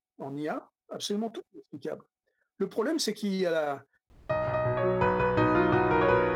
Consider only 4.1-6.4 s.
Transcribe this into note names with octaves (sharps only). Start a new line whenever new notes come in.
B1 D#5
B1
D#5
B2
C#5
F#3
B1 B4
B1 B4
B2 D#4
F#3 F4
B1 F#4
B1 A#4
C#5
B2 B4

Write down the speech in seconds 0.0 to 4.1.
En IA, absolument tout est explicable. Le problème, c'est qu'il y a la